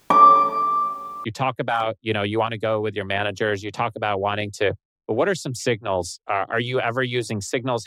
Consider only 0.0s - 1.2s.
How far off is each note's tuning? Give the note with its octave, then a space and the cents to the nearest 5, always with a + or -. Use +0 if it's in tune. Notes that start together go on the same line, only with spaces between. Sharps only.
D6 +0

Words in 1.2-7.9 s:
You talk about, you know, you want to go with your managers, you talk about wanting to but what are some signals? Uh, are you ever using signals?